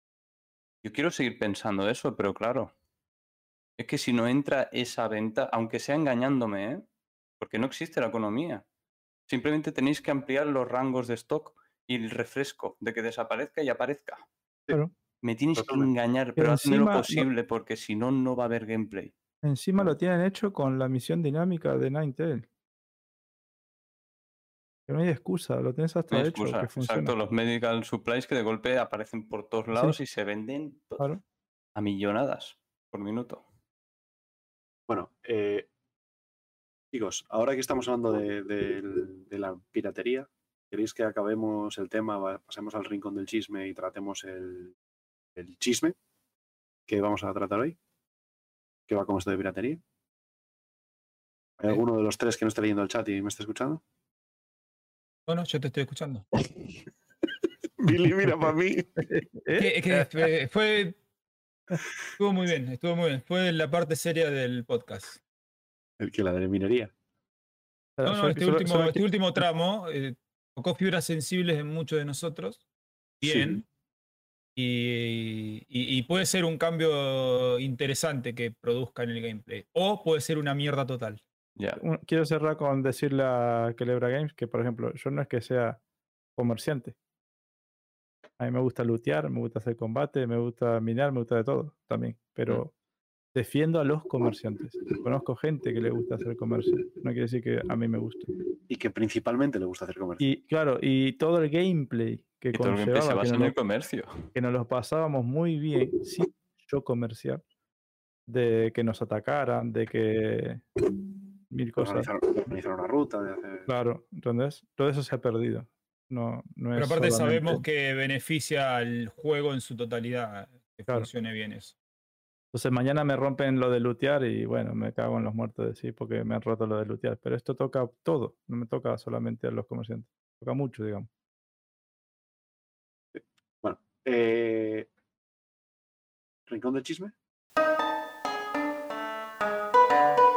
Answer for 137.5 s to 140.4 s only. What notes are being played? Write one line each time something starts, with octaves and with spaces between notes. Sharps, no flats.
D#4
A5
G#4
D4
A3
G#3
B4
D3
B4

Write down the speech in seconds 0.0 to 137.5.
Yo quiero seguir pensando eso, pero claro, es que si no entra esa venta, aunque sea engañándome, ¿eh? porque no existe la economía. Simplemente tenéis que ampliar los rangos de stock y el refresco de que desaparezca y aparezca. Me tienes que engañar, Pero pero hazme lo posible, porque si no, no va a haber gameplay. Encima lo tienen hecho con la misión dinámica de Ninetale. Que no hay excusa, lo tienes hasta No hay hecho excusa. que funciona. Exacto, los medical supplies que de golpe aparecen por todos lados y se venden Claro. a millonadas por minuto. Bueno, eh, chicos, ahora que estamos hablando de, la piratería, ¿queréis que acabemos el tema, pasemos al rincón del chisme y tratemos el, el chisme que vamos a tratar hoy? ¿Qué va con esto de piratería? ¿Hay alguno de los tres que no esté leyendo el chat y me está escuchando? Bueno, yo te estoy escuchando. Billy, mira para mí. Que- que fue, fue- Estuvo muy bien, estuvo muy bien. Fue la parte seria del podcast. El que la de minería. No, este, solo- último, solo este último tramo eh, tocó fibras sensibles en muchos de nosotros. Bien. Y, y- y puede ser un cambio interesante que produzca en el gameplay. O puede ser una mierda total. Ya. un- quiero cerrar con decirle a Celebra Games que, por ejemplo, yo no es que sea comerciante. A mí me gusta lootear, me gusta hacer combate, me gusta minar, me gusta de todo también. Pero defiendo a los comerciantes. Conozco gente que le gusta hacer comercio. No quiere decir que a mí me guste. Y que principalmente le gusta hacer comercio. Y claro, y todo el gameplay que Y todo el gameplay se conllevaba, que en lo- el comercio. que nos los pasábamos muy bien sin yo comercial, de que nos atacaran, de que mil cosas. organizar, de organizar una ruta, de hacer... Claro, entonces todo eso se ha perdido. No, no Pero es aparte solamente- sabemos que beneficia al juego en su totalidad. Que Claro. funcione bien eso. Entonces mañana me rompen lo de lootear y bueno, me cago en los muertos de sí porque me han roto lo de lootear. Pero esto toca todo, no me toca solamente a los comerciantes. Toca mucho, digamos. Eh, ¿Rincón del chisme?